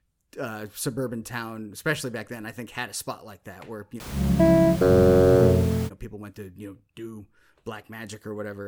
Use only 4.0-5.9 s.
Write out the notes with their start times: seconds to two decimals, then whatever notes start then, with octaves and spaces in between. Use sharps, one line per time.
4.11 C#2 F3 F#3
4.40 E4
4.81 F1 F#2 A2 G3
5.32 F2 B2 A3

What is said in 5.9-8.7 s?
know people went to you know do black magic or whatever.